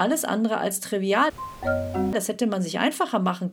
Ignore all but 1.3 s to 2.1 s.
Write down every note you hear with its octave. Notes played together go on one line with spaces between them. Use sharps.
C6
F#2 B3 C#5 D#5 F6
G3 C4 F#4 F#5